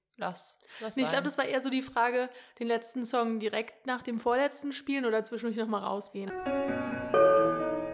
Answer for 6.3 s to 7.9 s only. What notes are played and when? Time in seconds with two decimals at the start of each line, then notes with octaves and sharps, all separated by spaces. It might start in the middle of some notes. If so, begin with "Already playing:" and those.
Already playing: F#4
6.46 C#4
6.68 B2
6.91 B2
7.14 E3 A4 C#5
7.37 E3
7.59 D#4